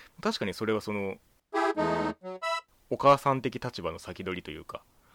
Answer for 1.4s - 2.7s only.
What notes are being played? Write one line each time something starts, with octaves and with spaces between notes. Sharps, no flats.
E4 G4 G#4
E2 G#3 A3 D#4
F#3
E5 B5 E6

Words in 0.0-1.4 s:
確かにそれはその